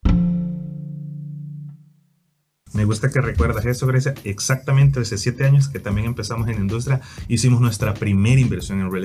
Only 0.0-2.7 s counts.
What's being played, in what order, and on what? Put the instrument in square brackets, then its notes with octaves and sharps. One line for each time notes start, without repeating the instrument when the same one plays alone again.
[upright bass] D3 F3